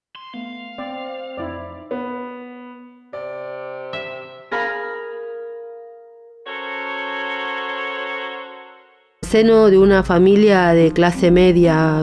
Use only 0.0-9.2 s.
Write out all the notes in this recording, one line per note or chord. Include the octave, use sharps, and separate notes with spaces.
C6
A3 B3 F5
C4 C5 D5 C6
F2 D#4 E4 D5
B3
C3 D5
E5
G#4 A#4 F5 B5
C#4 F#4 A4 A#4 C5 C#5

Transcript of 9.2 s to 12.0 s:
seno de una familia de clase media